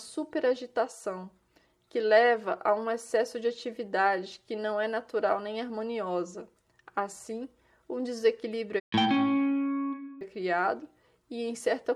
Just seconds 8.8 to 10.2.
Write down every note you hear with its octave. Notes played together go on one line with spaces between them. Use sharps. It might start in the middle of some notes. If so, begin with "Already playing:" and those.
A2 G5
C#4